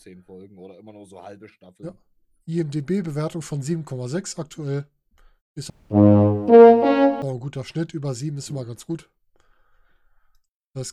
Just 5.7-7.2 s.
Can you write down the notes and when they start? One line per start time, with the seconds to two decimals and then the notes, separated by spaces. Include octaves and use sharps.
5.93 G#2
6.49 A#3
6.83 C#4